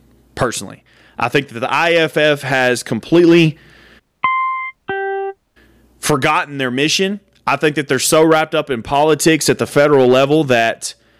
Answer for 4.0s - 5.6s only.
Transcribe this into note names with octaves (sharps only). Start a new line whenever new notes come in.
C6
G4